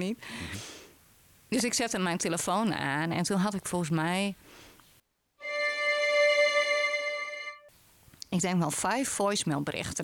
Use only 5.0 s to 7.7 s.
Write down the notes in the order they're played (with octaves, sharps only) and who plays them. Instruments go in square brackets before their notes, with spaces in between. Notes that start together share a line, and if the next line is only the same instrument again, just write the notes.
[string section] D5 C7